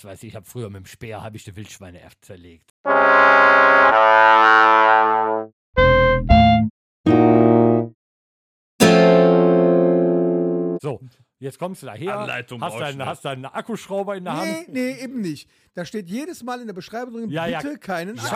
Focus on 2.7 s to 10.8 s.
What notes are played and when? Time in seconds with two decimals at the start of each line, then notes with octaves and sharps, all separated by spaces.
2.88 C3 G#3 C#4
3.92 A2
5.77 E1 C3 C5
6.30 D#2 A2 F5
7.06 A#2 D#4 E4 F#4
8.80 F3 A3 C4 C#4 F4 F#4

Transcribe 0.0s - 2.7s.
Weißt du, ich habe früher mit dem Speer habe ich die Wildschweine erst zerlegt.